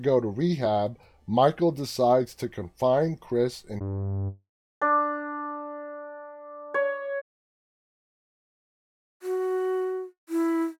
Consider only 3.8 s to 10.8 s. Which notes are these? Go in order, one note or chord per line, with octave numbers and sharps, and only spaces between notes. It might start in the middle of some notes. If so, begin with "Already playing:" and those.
G2
D4
C#5
F#4
E4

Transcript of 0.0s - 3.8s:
go to rehab, Michael decides to confine Chris in